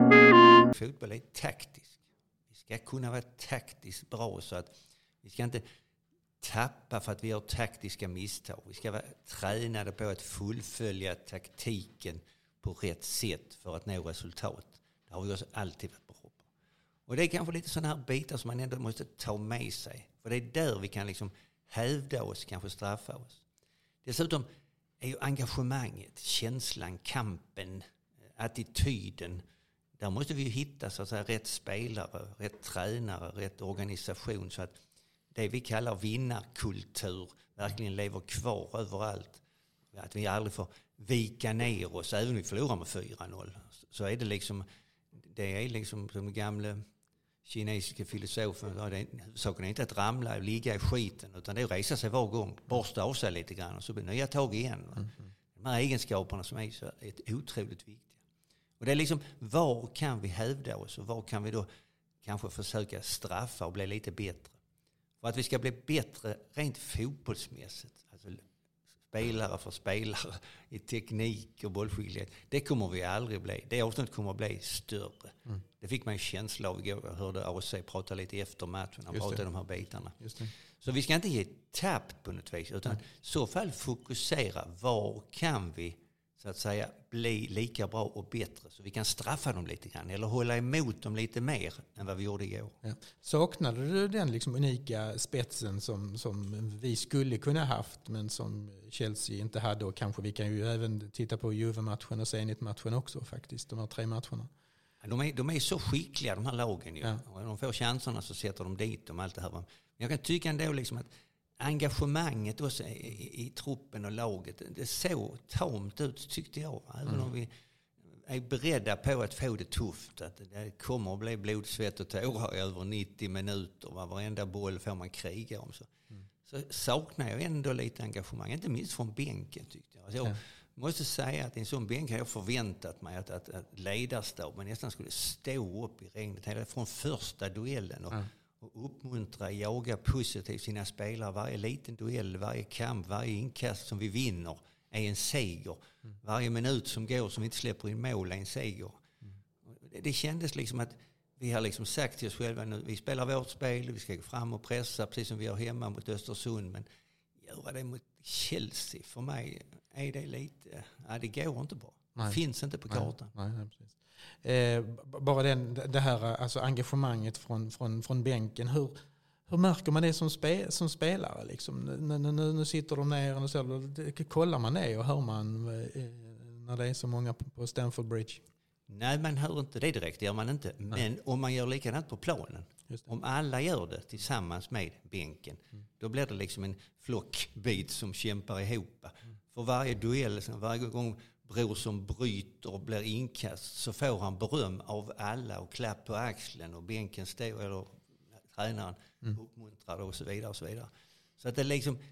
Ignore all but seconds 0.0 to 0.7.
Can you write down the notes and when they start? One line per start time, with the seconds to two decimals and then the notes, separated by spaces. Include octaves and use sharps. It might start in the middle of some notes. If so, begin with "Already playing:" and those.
Already playing: B2 A#3 C#4
0.11 G#4
0.32 F4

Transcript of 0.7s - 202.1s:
fotboll är taktisk. Vi ska kunna vara taktiskt bra så att vi ska inte tappa för att vi gör taktiska misstag. Vi ska vara tränade på att fullfölja taktiken på rätt sätt för att nå resultat. Det har vi också alltid varit bra på. Och det är kanske lite sådana här bitar som man ändå måste ta med sig. För det är där vi kan liksom hävda oss, kanske straffa oss. Dessutom är ju engagemanget, känslan, kampen, eh, attityden. Där måste vi ju hitta så att säga, rätt spelare, rätt tränare, rätt organisation så att det vi kallar vinnarkultur verkligen lever kvar överallt. Att vi aldrig får vika ner oss, även om vi förlorar med 4-0. Så är det liksom, det är liksom som den gamle kinesiska filosofen, saken är inte att ramla och ligga i skiten utan det är att resa sig var gång, borsta av sig lite grann och så blir det nya tag igen. Mm. De här egenskaperna som är så är otroligt viktiga. Och det är liksom, var kan vi hävda oss och var kan vi då kanske försöka straffa och bli lite bättre? För att vi ska bli bättre rent fotbollsmässigt, alltså spelare för spelare i teknik och bollskicklighet. Det kommer vi aldrig bli. Det avståndet kommer att bli större. Mm. Det fick man en känsla av igår. Jag hörde AC prata lite efter matchen. Han pratade om de här bitarna. Så vi ska inte ge tapp på något vis. Utan i så fall fokusera. Var kan vi så att säga bli lika bra och bättre så vi kan straffa dem lite grann eller hålla emot dem lite mer än vad vi gjorde igår. Ja. Saknade du den liksom unika spetsen som, som vi skulle kunna haft men som Chelsea inte hade och kanske vi kan ju även titta på Juve-matchen och Zenit-matchen också faktiskt, de här tre matcherna. De är, de är så skickliga de här lagen ju. Ja. Och de får chanserna så sätter de dit dem allt det här. Men jag kan tycka ändå liksom att engagemanget också i, i, truppen och laget. Det såg tamt ut tyckte jag. Även mm. om vi är beredda på att få det tufft. Att det kommer att bli blod, svett och tårar i över 90 minuter. Va? Varenda boll får man kriga om. Så, mm. så saknar jag ändå lite engagemang. Inte minst från bänken tyckte jag. Alltså jag ja. måste säga att i en sån bänk har jag förväntat mig att, att, att ledarstaben nästan skulle stå upp i regnet från första duellen. Och, mm och uppmuntra, jaga positivt sina spelare. Varje liten duell, varje kamp, varje inkast som vi vinner är en seger. Mm. Varje minut som går som vi inte släpper in mål är en seger. Mm. Det, det kändes liksom att vi har liksom sagt till oss själva nu, vi spelar vårt spel, vi ska gå fram och pressa precis som vi gör hemma mot Östersund. Men göra det mot Chelsea, för mig är det lite, ja, det går inte bra. Nej. Finns inte på kartan. Nej, nej, eh, bara den, det här alltså engagemanget från, från, från bänken. Hur, hur märker man det som, spe, som spelare? Liksom? Nu, nu, nu sitter de ner och så, kollar man det och hör man eh, när det är så många på Stamford Bridge? Nej, man hör inte det direkt, det gör man inte. Men Nej. om man gör likadant på planen. Om alla gör det tillsammans med bänken, mm. då blir det liksom en flockbit som kämpar ihop. Mm. För varje duell, varje gång Bror som bryter och blir inkast så får han beröm av alla och klapp på axeln och bänken står, eller tränaren mm. uppmuntrar och så vidare. och Så vidare. Så att det liksom